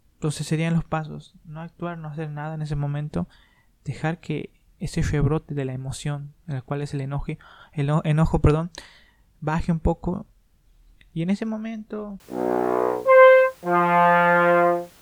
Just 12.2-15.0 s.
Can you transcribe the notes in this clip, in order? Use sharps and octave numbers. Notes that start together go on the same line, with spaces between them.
B1
C5
F3